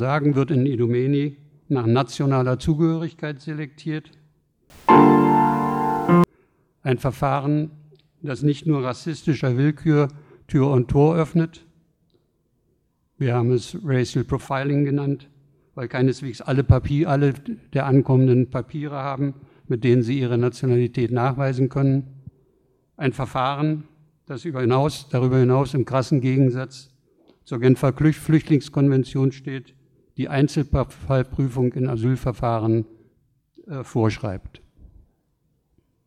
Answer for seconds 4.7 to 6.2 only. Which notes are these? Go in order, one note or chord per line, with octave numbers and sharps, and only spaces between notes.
D3 G3 A#3 F4 A5 C6
F3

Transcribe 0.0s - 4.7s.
sagen, wird in Idomeni nach nationaler Zugehörigkeit selektiert.